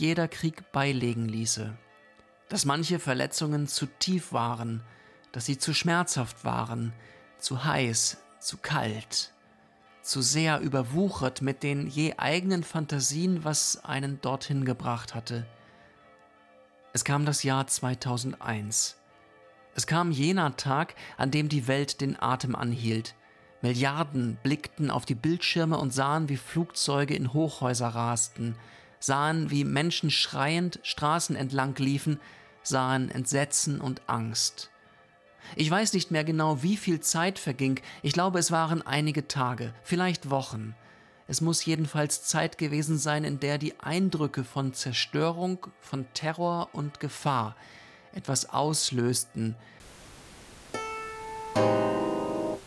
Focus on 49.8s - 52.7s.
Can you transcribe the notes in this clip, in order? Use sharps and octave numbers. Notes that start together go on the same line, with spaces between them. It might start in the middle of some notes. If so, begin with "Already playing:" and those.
A4
A2 C3 E3 F#3 G#3 D#4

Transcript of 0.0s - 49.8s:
jeder Krieg beilegen ließe, dass manche Verletzungen zu tief waren, dass sie zu schmerzhaft waren, zu heiß, zu kalt, zu sehr überwuchert mit den je eigenen Fantasien, was einen dorthin gebracht hatte. Es kam das Jahr 2001. Es kam jener Tag, an dem die Welt den Atem anhielt. Milliarden blickten auf die Bildschirme und sahen, wie Flugzeuge in Hochhäuser rasten, sahen, wie Menschen schreiend Straßen entlang liefen, sahen Entsetzen und Angst. Ich weiß nicht mehr genau, wie viel Zeit verging. Ich glaube, es waren einige Tage, vielleicht Wochen. Es muss jedenfalls Zeit gewesen sein, in der die Eindrücke von Zerstörung, von Terror und Gefahr etwas auslösten